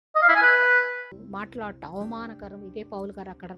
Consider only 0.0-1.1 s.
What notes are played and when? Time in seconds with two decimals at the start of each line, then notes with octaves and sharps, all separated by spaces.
0.16 D#5
0.22 F5
0.29 E4
0.36 G#5
0.42 B4